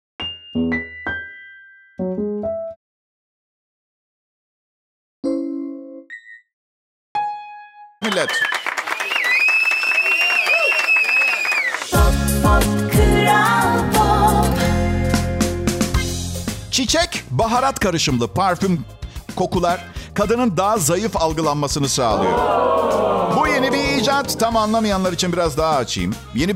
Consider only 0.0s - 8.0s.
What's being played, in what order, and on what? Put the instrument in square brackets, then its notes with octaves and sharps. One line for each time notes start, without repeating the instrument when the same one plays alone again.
[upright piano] F7
E2
B6
G6
F#3
G#3
E5
[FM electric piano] C#4 E4 C5
A#6 B6
[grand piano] G#5